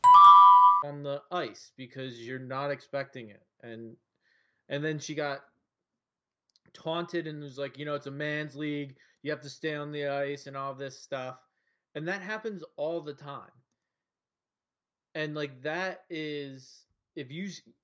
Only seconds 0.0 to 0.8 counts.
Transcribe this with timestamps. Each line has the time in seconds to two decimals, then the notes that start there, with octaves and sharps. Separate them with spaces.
0.04 B5
0.14 D6
0.25 B5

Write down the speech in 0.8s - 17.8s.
on the ice because you're not expecting it. And and then she got taunted and was like, you know, it's a man's league. You have to stay on the ice and all this stuff. And that happens all the time. And like that is if you